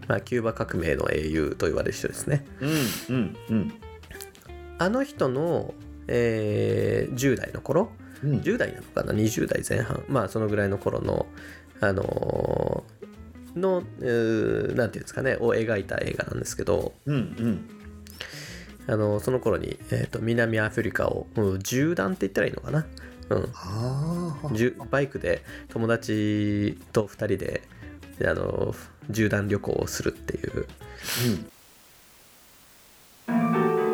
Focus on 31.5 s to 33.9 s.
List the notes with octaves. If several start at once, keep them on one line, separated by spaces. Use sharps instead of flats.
A2 E3 F3 A#3
D6
F#4 G4 A4 A#4
D2 B4